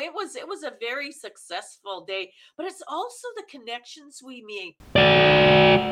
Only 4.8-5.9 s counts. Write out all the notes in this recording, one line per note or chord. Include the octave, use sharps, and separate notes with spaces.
F#4 D5